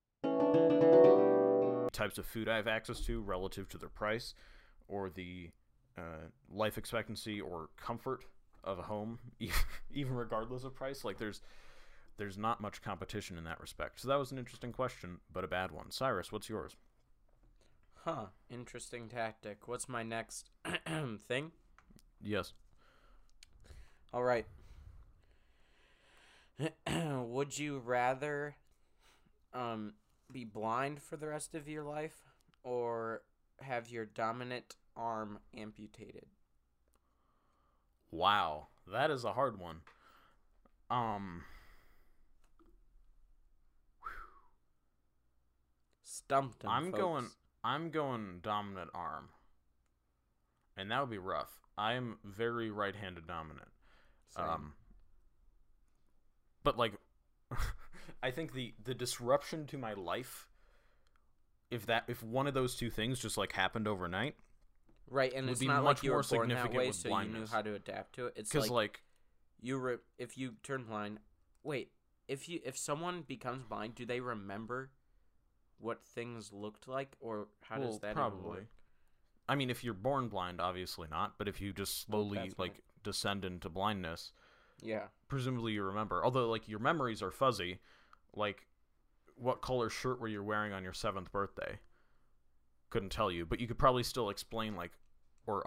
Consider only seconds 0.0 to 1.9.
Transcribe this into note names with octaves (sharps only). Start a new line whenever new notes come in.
E3 A3 C#4
D4
E3 E4
E3 B3 D4
E3 E4
F#3 F#4
G3 G4
B2 A3
B2 A3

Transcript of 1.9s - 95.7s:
types of food I have access to relative to their price, or the uh, life expectancy or comfort of a home, even regardless of price. Like there's there's not much competition in that respect. So that was an interesting question, but a bad one. Cyrus, what's yours? Huh. Interesting tactic. What's my next thing? Yes. All right. Would you rather um be blind for the rest of your life or have your dominant arm amputated? Wow, that is a hard one. Um, Stumped him, I'm folks. going. I'm going dominant arm, and that would be rough. I am very right-handed dominant. Same. Um, but like, I think the the disruption to my life, if that if one of those two things just like happened overnight, right, and would it's be not much like you were more born that significant way, so you knew how to adapt to it. It's because like, like you re- if you turn blind. Wait, if you if someone becomes blind, do they remember what things looked like, or how well, does that probably. work? I mean, if you're born blind, obviously not. But if you just slowly That's like descend into blindness, Yeah. presumably you remember. Although like your memories are fuzzy, like what color shirt were you wearing on your seventh birthday? Couldn't tell you, but you could probably still explain like or